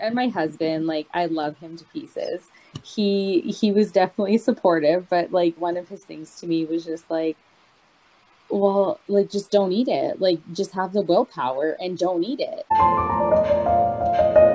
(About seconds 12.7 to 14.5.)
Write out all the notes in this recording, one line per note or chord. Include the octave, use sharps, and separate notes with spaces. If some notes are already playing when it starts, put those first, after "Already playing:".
Already playing: A5
C6
D6
A#5
D5
D#5
D5
F5
F5
D#5
D#5